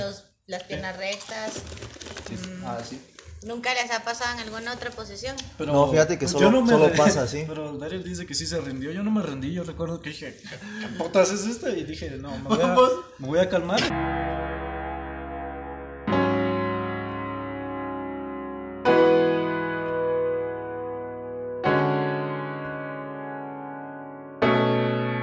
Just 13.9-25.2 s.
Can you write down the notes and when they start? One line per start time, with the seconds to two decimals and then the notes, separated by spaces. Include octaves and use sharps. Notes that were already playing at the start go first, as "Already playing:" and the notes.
Already playing: C#2 C#3 E3 G#3
16.08 G#2 F#3 C#4
18.85 E3 G#3 B3 F#4 B4
21.64 D3 G#3 C#4 F#4
24.42 B2 A3 C#4